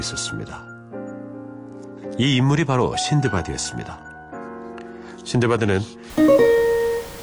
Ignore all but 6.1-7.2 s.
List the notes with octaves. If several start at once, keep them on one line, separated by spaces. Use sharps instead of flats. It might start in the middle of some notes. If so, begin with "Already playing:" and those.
D#4
C#5
A#4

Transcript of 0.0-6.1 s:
있었습니다. 이 인물이 바로 신드바드였습니다. 신드바드는